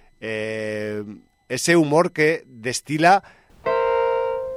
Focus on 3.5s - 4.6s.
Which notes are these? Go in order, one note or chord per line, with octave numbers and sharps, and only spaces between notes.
A#4 C5 E5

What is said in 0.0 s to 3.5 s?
eh, ese humor que destila,